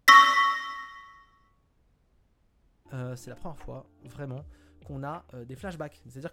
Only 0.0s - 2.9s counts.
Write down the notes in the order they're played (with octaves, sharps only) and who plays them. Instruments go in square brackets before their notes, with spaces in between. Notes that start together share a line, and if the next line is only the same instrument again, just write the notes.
[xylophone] C#6 E6 A#6 B6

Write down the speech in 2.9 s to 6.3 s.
euh, c'est la première fois vraiment qu'on a euh, des flashbacks. C'est-à-dire